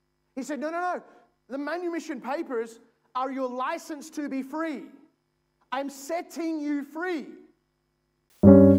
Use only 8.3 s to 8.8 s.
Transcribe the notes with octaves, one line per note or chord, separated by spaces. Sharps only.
G2 G3 C#4